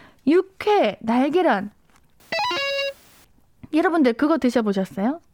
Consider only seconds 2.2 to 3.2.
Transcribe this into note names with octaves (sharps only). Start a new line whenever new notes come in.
E5
G#5
B5
F4
C#5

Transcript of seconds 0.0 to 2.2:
육회 날계란